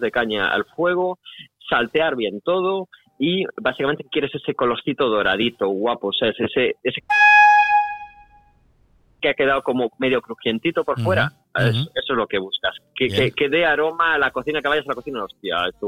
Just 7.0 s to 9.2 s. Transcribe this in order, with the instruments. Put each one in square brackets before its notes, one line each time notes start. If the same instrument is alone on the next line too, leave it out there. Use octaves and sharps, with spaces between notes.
[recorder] G#5